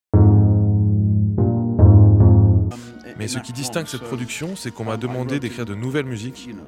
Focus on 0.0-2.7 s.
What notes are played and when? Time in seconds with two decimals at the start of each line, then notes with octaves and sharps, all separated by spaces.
0.14 F2 G#2
1.38 G2 A#2
1.79 F2 G#2
2.20 F2 G#2